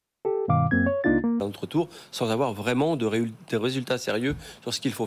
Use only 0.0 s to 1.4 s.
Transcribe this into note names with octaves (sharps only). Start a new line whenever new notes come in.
G4 A4
G2 B2 D#3 F5 D6
F#2 A#3 C4 G#6
C#5
C#2 A#3 D4 D#4 F4 A6
A#3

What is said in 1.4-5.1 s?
à notre tour sans avoir vraiment de, ré, de résultats sérieux sur ce qu'il faut